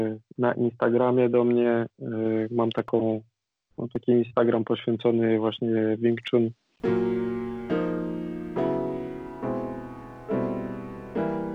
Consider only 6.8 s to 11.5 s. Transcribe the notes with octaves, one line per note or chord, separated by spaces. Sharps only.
A#2 F#3 A#3
F3 A#3 D#4
C#3 F#3 B3 E4
B2 G#3 C4 E4
B2 G3 C4 E4 A4
E3 G3 A#3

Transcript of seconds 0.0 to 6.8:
na Instagramie do mnie. Mam taką Mam taki Instagram poświęcony właśnie Wing Chun